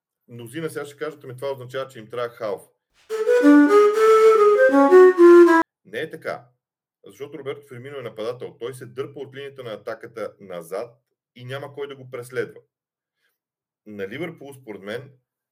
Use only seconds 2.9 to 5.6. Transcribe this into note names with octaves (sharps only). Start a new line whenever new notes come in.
A4
B4
D4
G#4
A4
G#4
C5
C#4
F#4
F4
E4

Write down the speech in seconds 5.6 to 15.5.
Не е така. Защото Роберто Фермино е нападател. Той се дърпа от линията на атаката назад и няма кой да го преследва. На Ливърпул, според мен,